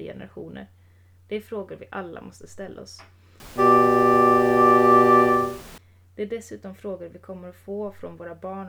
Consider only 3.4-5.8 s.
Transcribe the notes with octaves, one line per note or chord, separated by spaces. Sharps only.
B2 G4 D5